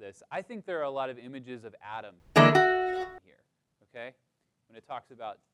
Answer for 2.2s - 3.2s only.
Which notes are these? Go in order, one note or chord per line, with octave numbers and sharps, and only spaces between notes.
D3 E3 G#3 A#3 D4
F#4